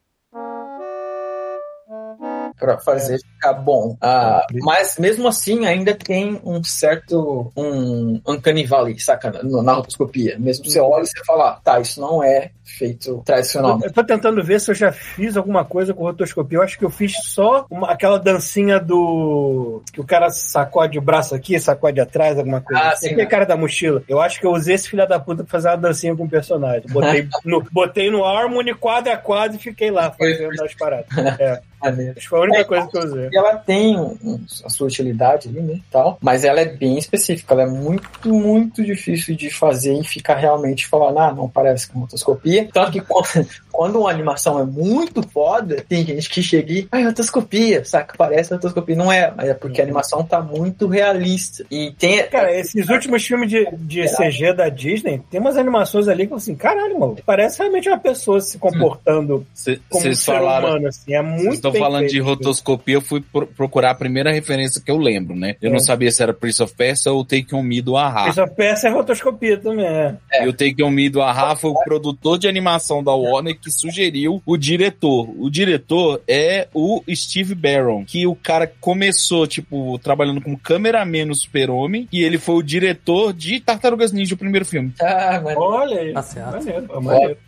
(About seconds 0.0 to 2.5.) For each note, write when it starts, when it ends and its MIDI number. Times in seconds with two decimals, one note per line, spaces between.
0.35 0.63 58
0.35 0.77 61
0.79 1.55 66
0.79 1.84 74
1.89 2.11 57
2.20 2.46 59
2.20 2.46 61
2.20 2.46 63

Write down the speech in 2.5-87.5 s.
Pra fazer ficar bom. Ah, mas mesmo assim, ainda tem um certo. Um Uncanny Valley, saca? Na rotoscopia. Mesmo você olha e você fala, ah, tá, isso não é feito tradicionalmente. Eu tô tentando ver se eu já fiz alguma coisa com rotoscopia. Eu acho que eu fiz só uma- aquela dancinha do. que o cara sacode o braço aqui, sacode atrás, alguma coisa. Ah, assim. sim. Aquele cara da mochila. Eu acho que eu usei esse filho da puta pra fazer uma dancinha com o personagem. Botei no, botei no Harmony quadro a quadro e fiquei lá fazendo as paradas. É, acho que foi a única É, coisa que eu usei. Ela tem a sua utilidade ali, né? Tal, mas ela é bem específica. Ela é muito, muito difícil de fazer e ficar realmente falando, ah, não parece com rotoscopia. Tanto que quando, uma animação é muito foda, tem gente que chega e, ah, rotoscopia, saca? Parece rotoscopia. Não é, mas é porque a animação tá muito realista. E tem. Cara, esses últimos filmes de, de CG da Disney, tem umas animações ali que eu assim, caralho, mano, parece realmente uma pessoa se comportando como um Vocês ser falaram. humano, assim. É Vocês muito estão bem falando de feito. rotoscopia, eu fui pro- procurar a primeira referência que eu lembro, né? Eu É. não sabia se era Prince of Persia ou Take On Me do Ahá. Essa peça é rotoscopia também, é. E o Take On Me do Ahá foi o produtor de animação da Warner que sugeriu o diretor. O diretor é o Steve Barron, que o cara começou, tipo, trabalhando como cameraman no Super-Homem, e ele foi o diretor de Tartarugas Ninja, o primeiro filme. Ah, Olha aí. Tá certo. Maneiro, maneiro.